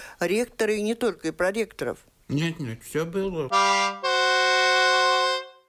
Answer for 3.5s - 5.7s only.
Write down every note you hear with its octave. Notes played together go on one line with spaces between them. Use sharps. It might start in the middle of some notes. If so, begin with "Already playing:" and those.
G3 G4 F5
F#4 C5